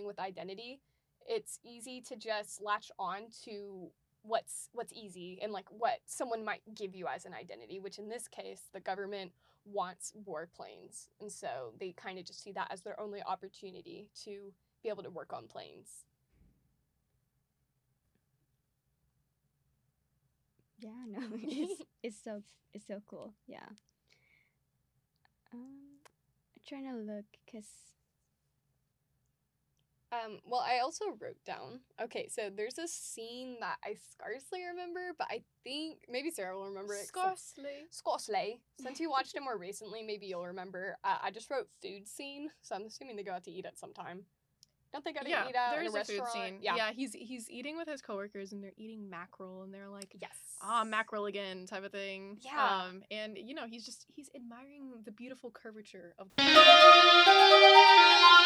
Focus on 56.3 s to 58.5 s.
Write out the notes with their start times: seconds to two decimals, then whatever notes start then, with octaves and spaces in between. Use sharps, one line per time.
56.39 C#4
56.47 D#4
56.54 F4 D#5
56.66 F5
56.79 D#5
57.26 G4 G5
57.38 G#5
57.50 D#5
57.62 G5
57.74 A#5
57.86 A#5
57.97 F4
58.09 G#5
58.21 C6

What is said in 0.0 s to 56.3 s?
with identity, it's easy to just latch on to what's what's easy and like what someone might give you as an identity which in this case the government wants warplanes and so they kind of just see that as their only opportunity to be able to work on planes Yeah, no, it's it's so it's so cool. Yeah. Um, I'm trying to look because um well i also wrote down okay so there's a scene that i scarcely remember but i think maybe sarah will remember it Scarcely. Scarcely. Since you watched it more recently, maybe you'll remember. Uh, I just wrote food scene, so I'm assuming they go out to eat at some time. Don't they go to Yeah, eat out There is a a food scene. Yeah. Yeah. he's he's eating with his coworkers and they're eating mackerel and they're like, Yes. ah, mackerel again, type of thing. Yeah. Um, and you know, he's just he's admiring the beautiful curvature of